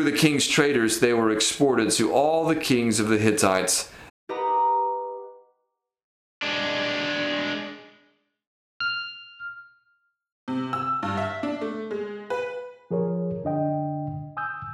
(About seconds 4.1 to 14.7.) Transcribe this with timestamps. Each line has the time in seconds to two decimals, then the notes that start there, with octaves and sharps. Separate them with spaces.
4.29 G4 B4 D#5 F#5 A#5
6.42 G#3 D4
8.80 F6
10.48 C3
10.73 E6
11.03 G2
11.17 E5
11.43 D4
11.61 A3
11.91 G#3
12.30 B4
12.91 F3 G#4 A#4 C#5
13.43 F#2 D3 D4 D#5 G5
14.37 G#5 D#6 E6 G6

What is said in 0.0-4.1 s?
the king's traders they were exported to all the kings of the Hittites